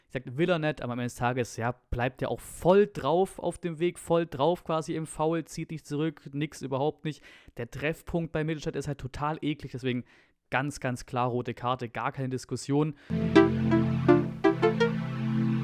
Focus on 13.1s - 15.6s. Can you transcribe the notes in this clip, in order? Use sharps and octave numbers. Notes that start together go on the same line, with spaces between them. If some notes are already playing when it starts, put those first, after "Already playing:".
Already playing: F2 C3 E3 A3
E4 G4
E4
D4 F4
C3 E3 A3 E4 G4
F4 A4
A#4